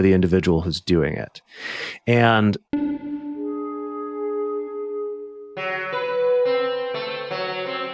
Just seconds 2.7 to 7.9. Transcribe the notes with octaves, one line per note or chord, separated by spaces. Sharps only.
D4
G#4
F#3
B4
C4
A3
F#3
C4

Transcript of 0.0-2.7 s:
the individual who's doing it. And